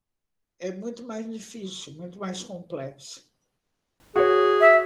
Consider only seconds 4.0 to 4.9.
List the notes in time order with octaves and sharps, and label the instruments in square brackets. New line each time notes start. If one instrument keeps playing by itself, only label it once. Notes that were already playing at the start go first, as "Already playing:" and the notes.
[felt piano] F#4 C#5 [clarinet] G#4
[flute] E5